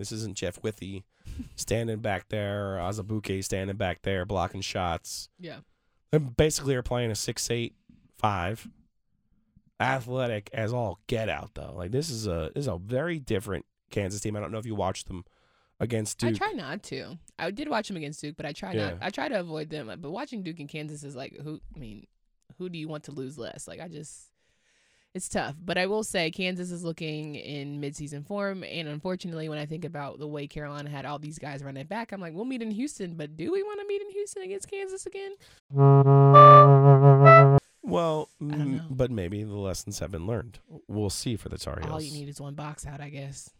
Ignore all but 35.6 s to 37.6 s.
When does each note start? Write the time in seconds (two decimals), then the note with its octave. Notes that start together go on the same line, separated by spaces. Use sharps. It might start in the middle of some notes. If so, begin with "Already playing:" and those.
35.73 C#3
36.03 C#3
36.34 D5
37.26 E5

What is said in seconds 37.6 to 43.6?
Well, mm, but maybe the lessons have been learned. We'll see for the Tar Heels. All you need is one box out, I guess.